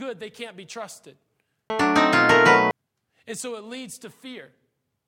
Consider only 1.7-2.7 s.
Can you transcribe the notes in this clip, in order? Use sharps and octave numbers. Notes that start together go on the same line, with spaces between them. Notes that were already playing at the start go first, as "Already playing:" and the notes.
Already playing: A3
F#3 D4
C4 D#4
B2 F4
A3 A#4
F#3 B4